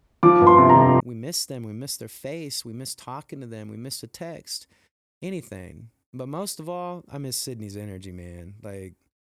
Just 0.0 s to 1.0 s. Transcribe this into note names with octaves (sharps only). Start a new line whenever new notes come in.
F3 D6
G1
C6
C3
A#5
F2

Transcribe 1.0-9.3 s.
we miss them. We miss their face. We miss talking to them. We miss a text, anything. But most of all, I miss Sydney's energy, man. Like